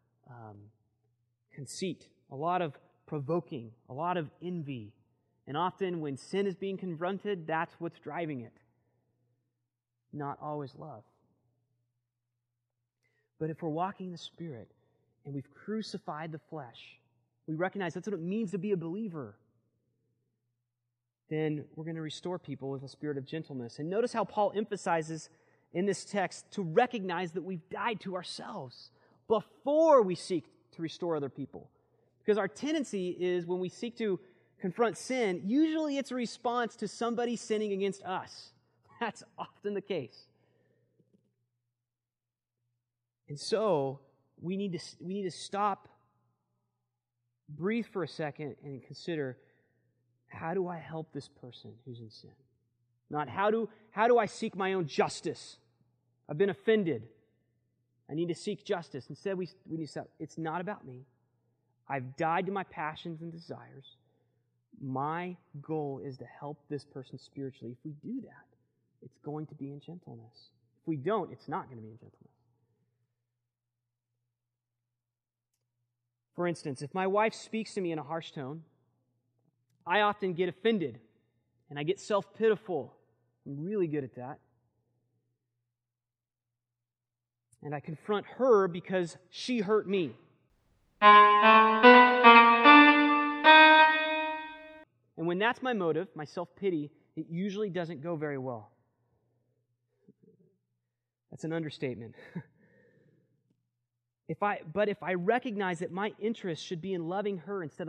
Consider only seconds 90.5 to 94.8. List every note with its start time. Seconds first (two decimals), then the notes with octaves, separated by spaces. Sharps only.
91.02 G#3
91.43 A3
91.83 B3
92.23 A#3
92.64 D4
93.44 D#4